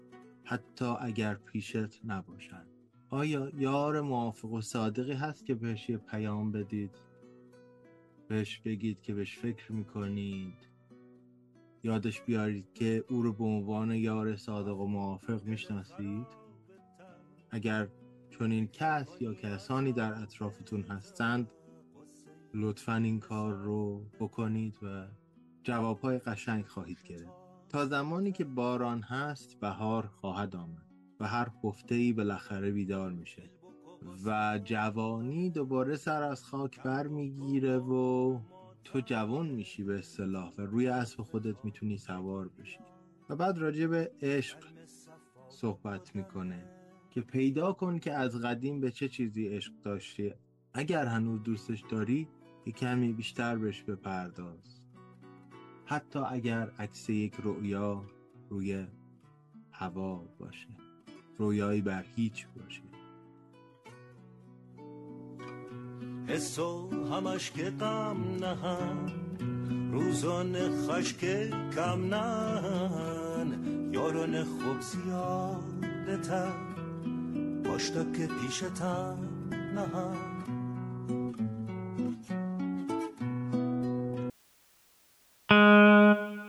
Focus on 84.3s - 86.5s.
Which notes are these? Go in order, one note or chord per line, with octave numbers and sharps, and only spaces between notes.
G#3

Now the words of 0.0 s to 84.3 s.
حتی اگر پیشت نباشن. آیا یار موافق و صادقی هست که بهش یه پیام بدید؟ بهش بگید که بهش فکر می‌کنید. یادش بیارید که او رو به عنوان یار صادق و موافق می‌شناسید؟ اگر چنین کس یا کسانی در اطرافتون هستند لطفا این کار رو بکنید و جوابهای قشنگ خواهید گرفت. تا زمانی که باران هست بهار خواهد آمد و هر خفته ای بالاخره بیدار میشه و جوانی دوباره سر از خاک بر می‌گیره و تو جوان میشی به اصطلاح و روی اسب خودت می‌تونی سوار بشی. و بعد راجع به عشق صحبت می‌کنه که پیدا کن که از قدیم به چه چیزی عشق داشتی. اگر هنوز دوستش داری یه کمی بیشتر بهش بپرداز. حتی اگر عکس یک رؤیا روی هوا باشه. رویایی بر هیچ باشه. حس و همش که غم نهن روزان خشک کم نهن یاران خوب زیاد خنده تر که پیشتم نه